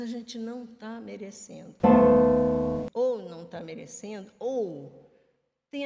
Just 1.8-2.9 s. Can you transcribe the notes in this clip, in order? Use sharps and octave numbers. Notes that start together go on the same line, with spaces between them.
D#2 A3 B3 C5 F5 A5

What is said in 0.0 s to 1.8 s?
a gente não está merecendo.